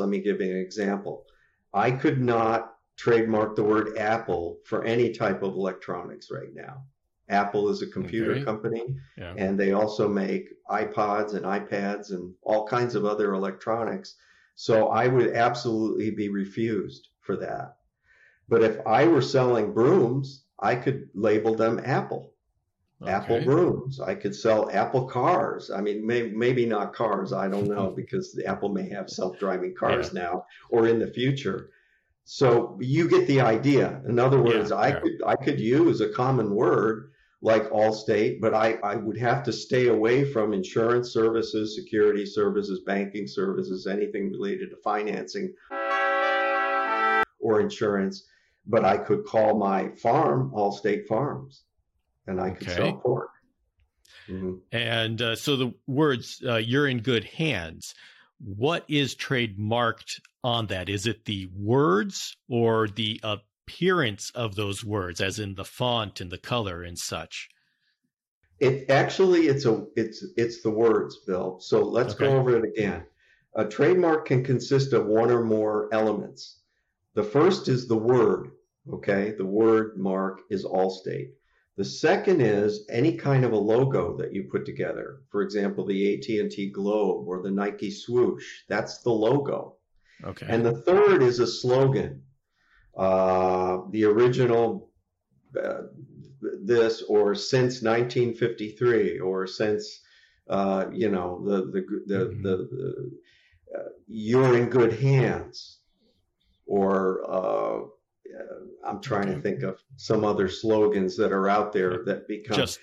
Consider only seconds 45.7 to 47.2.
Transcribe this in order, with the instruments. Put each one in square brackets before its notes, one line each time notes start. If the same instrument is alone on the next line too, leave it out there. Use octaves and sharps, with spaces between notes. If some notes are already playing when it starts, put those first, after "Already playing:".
Already playing: [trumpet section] C#4 E4 G4
C#5
D5
C#5
A3 E4 G4 A4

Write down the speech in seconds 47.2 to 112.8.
or insurance. But I could call my farm Allstate Farms, and I could okay. sell pork. Mm-hmm. And uh, so the words uh, "you're in good hands." What is trademarked on that? Is it the words or the appearance of those words, as in the font and the color and such? It actually it's a it's it's the words, Bill. So let's okay. go over it again. A trademark can consist of one or more elements. The first is the word. Okay, the word mark is Allstate. The second is any kind of a logo that you put together. For example, the AT&T Globe or the Nike swoosh. That's the logo. Okay. And the third is a slogan. Uh, the original uh, this or since 1953 or since uh, you know the the the, mm-hmm. the, the uh, you're in good hands or uh, I'm trying to think of some other slogans that are out there that become just